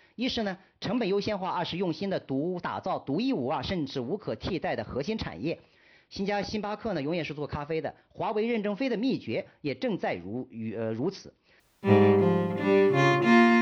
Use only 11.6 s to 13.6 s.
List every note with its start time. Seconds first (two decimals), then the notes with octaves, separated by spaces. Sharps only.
11.84 G#2 G3
12.19 F3
12.59 G3 D4
12.93 C#3 F4
13.24 A#3 F4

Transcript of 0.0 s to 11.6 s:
一是呢成本优先化，二是用心的独打造独一无二甚至无可替代的核心产业。新加星巴克呢永远是做咖啡的，华为任正非的秘诀也正在如与呃如此。